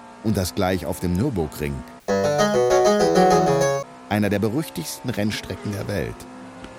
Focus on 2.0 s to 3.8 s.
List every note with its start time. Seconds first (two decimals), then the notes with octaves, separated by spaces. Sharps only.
2.08 G2
2.24 D3
2.39 G#3 D#4
2.54 B2
2.70 B2 C#4
2.85 G#3 D#4
3.00 E2 G4
3.15 F#3 G4
3.31 E2 G#4
3.47 C#3
3.61 C#5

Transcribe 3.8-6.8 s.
einer der berüchtigsten Rennstrecken der Welt.